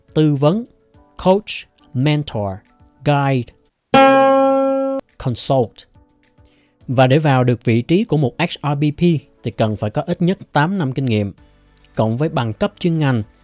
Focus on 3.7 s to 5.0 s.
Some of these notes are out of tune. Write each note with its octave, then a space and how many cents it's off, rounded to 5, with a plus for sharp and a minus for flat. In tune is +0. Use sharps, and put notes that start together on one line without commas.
C#4 -45